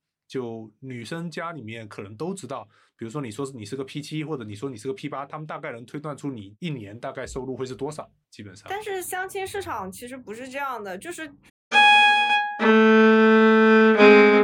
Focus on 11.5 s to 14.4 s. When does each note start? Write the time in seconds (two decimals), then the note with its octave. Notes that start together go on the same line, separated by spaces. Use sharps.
11.72 G#5
12.60 A3
13.96 G#3 C4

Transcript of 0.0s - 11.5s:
就女生家里面可能都知道，比如说你说是你是个 P 七，或者你说你是个 P 八，他们大概能推断出你一年大概收入会是多少，基本上。但是相亲市场其实不是这样的，就是